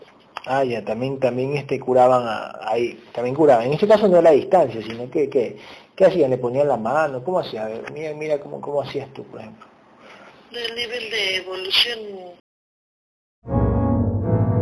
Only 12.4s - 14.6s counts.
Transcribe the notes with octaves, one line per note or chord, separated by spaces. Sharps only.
B1 E2 A2 G#3 A#3 C#4
G1
A1 G2 B2 E3 A3 A#3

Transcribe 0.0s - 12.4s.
Ah, ya, también, también este, curaban a- ahí, también curaban. En este caso no a la distancia, sino que, que, ¿qué hacían? ¿Le ponían la mano? ¿Cómo hacía? A ver, mira, mira cómo, cómo hacías tú, por ejemplo. Del nivel de evolución